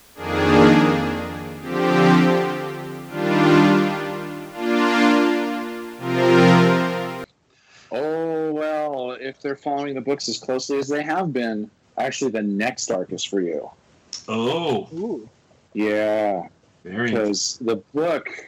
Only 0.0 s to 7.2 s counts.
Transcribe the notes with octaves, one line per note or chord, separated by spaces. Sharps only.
F2 D#3 A#3 D4 G#4
D3 F3 C4 G4
D#3 G3 D4 F4
A#3 D4 F4
C3 F3 C4 F4 A#4